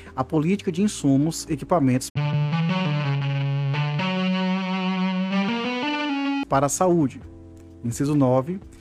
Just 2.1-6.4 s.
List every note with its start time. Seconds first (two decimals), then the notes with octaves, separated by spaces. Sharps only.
2.16 D3
2.33 D3
2.52 E3
2.69 F#3
2.86 D3
3.04 C#3
3.21 C#3
3.74 D3
3.99 F#3
5.31 G3
5.48 A#3
5.65 B3
5.83 D4
6.09 C#4